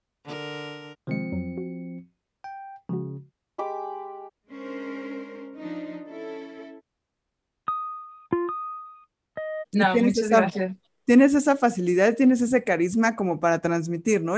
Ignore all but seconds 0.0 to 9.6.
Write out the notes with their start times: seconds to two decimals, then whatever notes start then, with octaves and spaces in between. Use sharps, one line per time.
0.25 D3 A#4
1.07 C3 D#3 F3 G#3 C4 C#7
1.32 F2 F#3
1.58 F#4
2.44 G5
2.89 C#3 F3 G#3 F#4
3.58 G#3 G4 B5 D6
4.48 G#3 C#4 D4 A#4 C5
5.58 F3 D4 D#4
6.08 C#4 E4 A4
7.68 D#6
8.33 F4
8.49 D#6
9.37 D#5